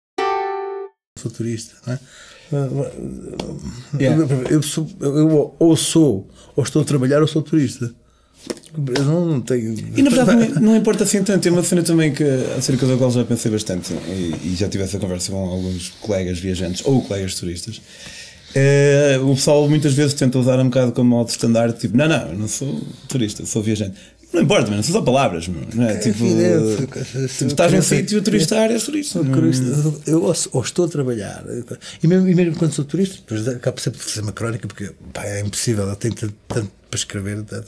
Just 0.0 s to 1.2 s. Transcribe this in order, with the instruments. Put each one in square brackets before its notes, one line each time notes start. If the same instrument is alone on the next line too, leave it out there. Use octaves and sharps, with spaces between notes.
[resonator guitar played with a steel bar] F#4 G4 A4